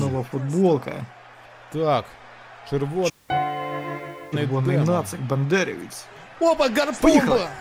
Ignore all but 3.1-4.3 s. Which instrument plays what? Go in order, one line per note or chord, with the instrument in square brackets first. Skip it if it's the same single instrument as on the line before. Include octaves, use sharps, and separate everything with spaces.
[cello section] D3 F4 C5 [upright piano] F#5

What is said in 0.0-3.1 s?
нова футболка. Так. Червоний,